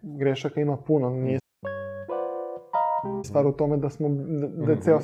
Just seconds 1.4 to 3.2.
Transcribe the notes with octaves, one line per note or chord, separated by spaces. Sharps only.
G2 C#5 G#6
F4 B4 C5 D5 F#5
D#5 F5 A#5 B5
C2 G#3 G4